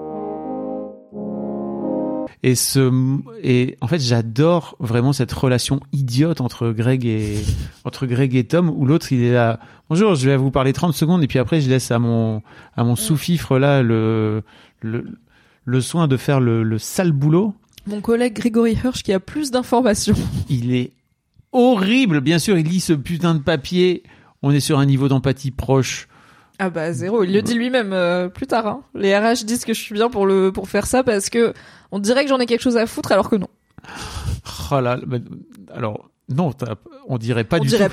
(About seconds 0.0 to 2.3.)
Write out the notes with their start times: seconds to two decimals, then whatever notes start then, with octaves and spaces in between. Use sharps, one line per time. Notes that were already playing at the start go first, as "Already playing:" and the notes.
Already playing: D#2 D#3
0.10 G#3
0.43 G#3 C4
1.12 F2 C#3 F3 G#3
1.80 C4 D#4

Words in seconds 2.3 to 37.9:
Et ce et en fait, j'adore vraiment cette relation idiote entre Greg et entre Greg et Tom, où l'autre il est là. Bonjour, je vais vous parler 30 secondes et puis après je laisse à mon à mon sous-fifre là le le le soin de faire le, le sale boulot. Mon collègue Grégory Hirsch qui a plus d'informations. Il est horrible. Bien sûr, il lit ce putain de papier. On est sur un niveau d'empathie proche. Ah bah zéro, il le dit lui-même euh, plus tard. Hein. Les RH disent que je suis bien pour le pour faire ça parce que on dirait que j'en ai quelque chose à foutre alors que non. Oh là, bah, alors Non, on dirait pas on du dirait tout.